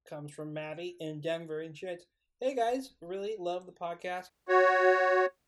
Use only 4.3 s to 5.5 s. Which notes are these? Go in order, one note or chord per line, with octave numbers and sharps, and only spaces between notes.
F#4 C#5